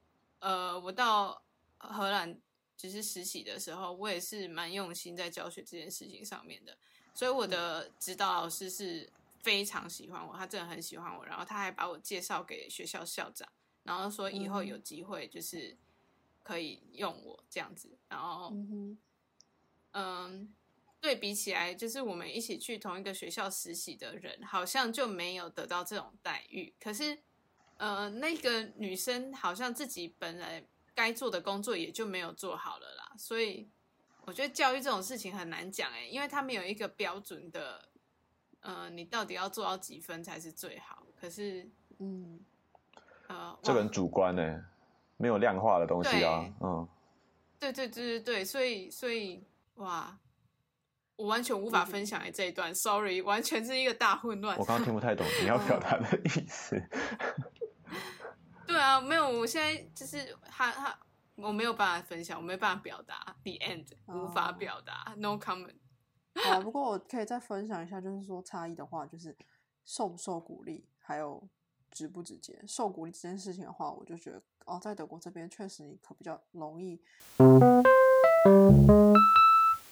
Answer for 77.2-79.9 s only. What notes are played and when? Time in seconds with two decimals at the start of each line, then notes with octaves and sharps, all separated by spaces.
77.40 C3
77.61 B3
77.85 C5
78.24 E5
78.45 G3
78.69 C#2
78.89 G#3
79.15 E6
79.36 E6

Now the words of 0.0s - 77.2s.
呃，我到荷兰就是实习的时候，我也是蛮用心在教学这件事情上面的。所以我的指导老师是非常喜欢我，他真的很喜欢我，然后他还把我介绍给学校校长，然后说以后有机会就是可以用我这样子。然后，嗯对比起来，就是我们一起去同一个学校实习的人，好像就没有得到这种待遇。可是，呃，那个女生好像自己本来该做的工作也就没有做好了啦。所以，我觉得教育这种事情很难讲诶，因为他们有一个标准的，呃，你到底要做到几分才是最好。可是，嗯，呃，这个很主观呢，没有量化的东西啊对。嗯，对对对对对，所以所以哇，我完全无法分享这一段，sorry，完全是一个大混乱我。刚刚听不太懂你要表达的意思。对啊，没有，我现在就是他他 我没有办法分享，我没办法表达，the end，哦无法表达，no comment。好，不过我可以再分享一下，就是说差异的话，就是受不受鼓励，还有直不直接。受鼓励这件事情的话，我就觉得哦，在德国这边确实你可比较容易